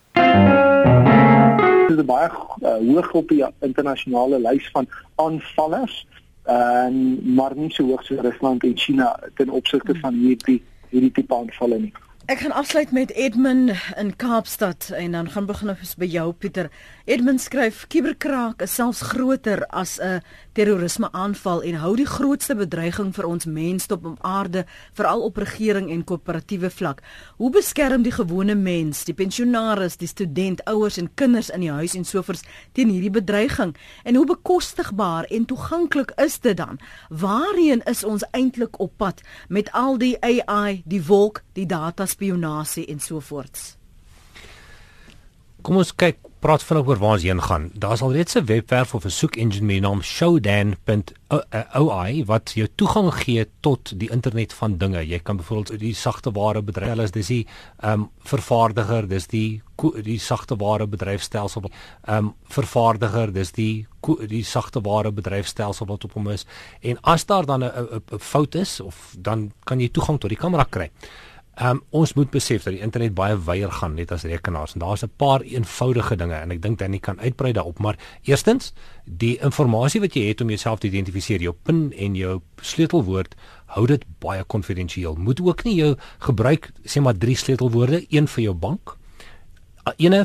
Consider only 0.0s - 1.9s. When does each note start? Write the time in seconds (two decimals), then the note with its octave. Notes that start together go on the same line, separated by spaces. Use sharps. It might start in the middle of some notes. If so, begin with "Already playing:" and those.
0.17 C4 F4
0.34 G2
0.46 C#4
0.84 E2 B2
1.06 C#3 A3 A#3 C4 C#4
1.59 F#4 G#4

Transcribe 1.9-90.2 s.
is baie uh, hoog op die internasionale lys van aanvallers. en ehm, maar nie so hoog so Rusland en China ten opsigte van hierdie hierdie tipe aanvalle nie. Ek gaan afsluit met Edmund in Kaapstad en dan gaan begin ons by jou Pieter. Edmund skryf kiberkraak is selfs groter as 'n terrorisme aanval en hou die grootste bedreiging vir ons mensdom op aarde, veral op regering en koöperatiewe vlak. Hoe beskerm die gewone mens, die pensionaris, die student, ouers en kinders in die huis en sovers teen hierdie bedreiging? En hoe bekostigbaar en toeganklik is dit dan? Waarheen is ons eintlik op pad met al die AI, die wolk, die data spionasie en so voorts. Kom ons kyk praat vinnig oor waar ons heen gaan. Daar's alreeds 'n webwerf of 'n soek engine met die naam showdan.oi wat jou toegang gee tot die internet van dinge. Jy kan byvoorbeeld die sagte ware bedryf, as dis die ehm um, vervaardiger, dis die die sagte ware bedryfstelsel ehm um, vervaardiger, dis die die sagte ware bedryfstelsel wat op hom is. En as daar dan 'n fout is of dan kan jy toegang tot die kamera kry. Um, ons moet besef dat die internet baie wyer gaan net as rekenaars. En daar's 'n paar eenvoudige dinge en ek dink dan jy kan uitbrei daarop maar eerstens die inligting wat jy het om jouself te identifiseer jou PIN en jou sleutelwoord hou dit baie konfidensieel. Moet ook nie jou gebruik sê maar drie sleutelwoorde een vir jou bank eene